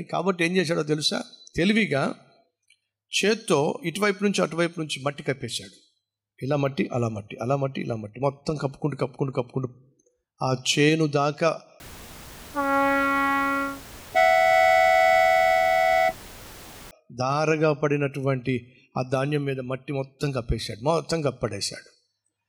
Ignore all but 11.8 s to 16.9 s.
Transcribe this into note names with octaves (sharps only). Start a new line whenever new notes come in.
C#4
E5 F#5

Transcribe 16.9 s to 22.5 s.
దారగా పడినటువంటి ఆ ధాన్యం మీద మట్టి మొత్తం కప్పేశాడు. మొత్తం కప్పడేశాడు.